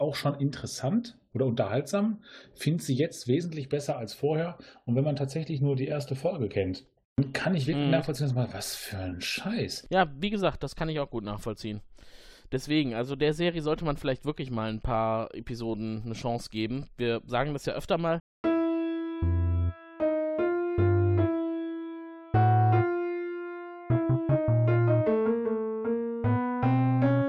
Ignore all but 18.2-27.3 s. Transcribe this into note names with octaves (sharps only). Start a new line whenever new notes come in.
E4
F2
D#4
F4
G2 F4
E4
A2 F#4
F4
B2 E4
C3
C#3 D#4
A#2
F4
D#4
A3
A#3
A3
A#3
A2 B3
B2 C4
C#4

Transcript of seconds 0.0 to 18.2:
auch schon interessant oder unterhaltsam, finde sie jetzt wesentlich besser als vorher und wenn man tatsächlich nur die erste Folge kennt, dann kann ich wirklich Mhm. nachvollziehen, was für ein Scheiß. ja, wie gesagt, das kann ich auch gut nachvollziehen. Deswegen, also der Serie sollte man vielleicht wirklich mal ein paar Episoden eine Chance geben. Wir sagen das ja öfter mal.